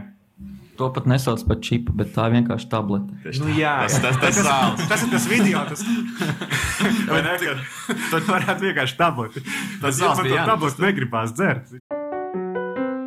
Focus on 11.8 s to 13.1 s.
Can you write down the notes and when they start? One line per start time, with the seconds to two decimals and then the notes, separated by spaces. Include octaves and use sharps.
11.91 D4
12.12 F#4
12.34 F#3
12.55 B4
12.76 C4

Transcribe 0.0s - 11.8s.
Ja? To pat nesauc par čipu, bet tā ir vienkārši tablete. Nu, jā, Tas, tas, tas, tas, tas ir tas video. Tas, vai ne, ka, tad varētu vienkārši tableti. Tas man bija to tableti negribās dzert.